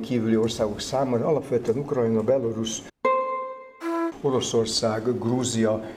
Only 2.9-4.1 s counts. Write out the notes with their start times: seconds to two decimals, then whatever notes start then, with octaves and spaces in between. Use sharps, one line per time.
3.05 C5
3.82 E4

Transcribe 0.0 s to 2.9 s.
kívüli országok számára, alapvetően Ukrajna, Belarus,